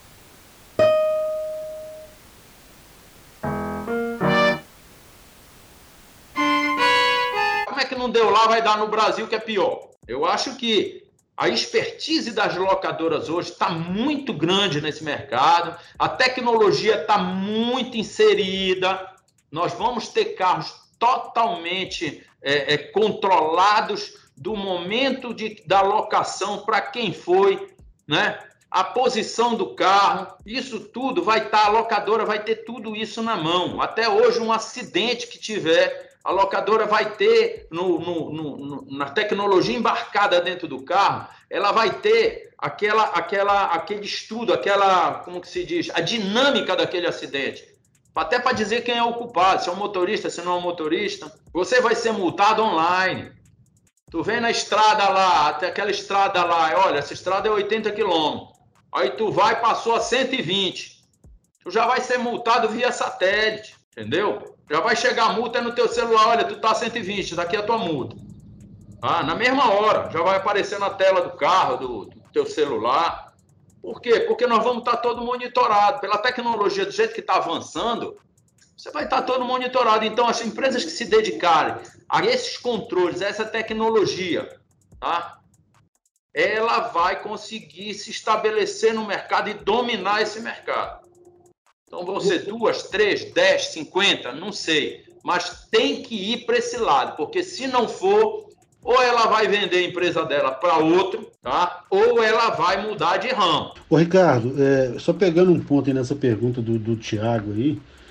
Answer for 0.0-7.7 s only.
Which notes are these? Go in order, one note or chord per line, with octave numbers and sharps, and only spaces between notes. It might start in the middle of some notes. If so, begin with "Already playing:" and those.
D#5
E1
A#3
D#2 D#3 F#3 D5
D4 C6
B4 C#5
G#4 A5